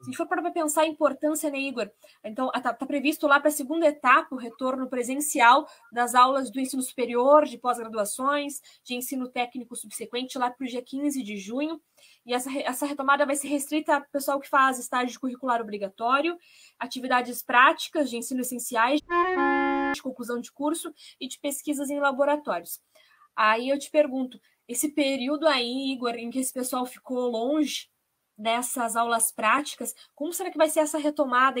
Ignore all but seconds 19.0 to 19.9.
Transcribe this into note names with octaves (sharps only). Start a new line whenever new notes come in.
F4
F#4
C#4 F4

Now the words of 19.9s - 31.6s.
de conclusão de curso e de pesquisas em laboratórios. Aí eu te pergunto, esse período aí, Igor, em que esse pessoal ficou longe dessas aulas práticas, como será que vai ser essa retomada?